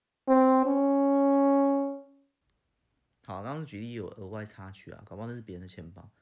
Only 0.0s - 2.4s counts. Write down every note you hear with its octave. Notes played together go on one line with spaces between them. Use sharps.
C4
C#4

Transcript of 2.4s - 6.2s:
好，刚刚举例有额外插曲啊，搞不好那是别人的钱包。